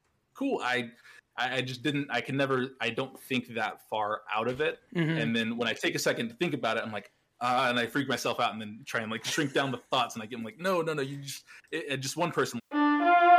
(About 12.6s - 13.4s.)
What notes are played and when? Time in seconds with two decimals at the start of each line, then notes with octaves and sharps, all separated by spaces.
12.72 D4
13.02 F4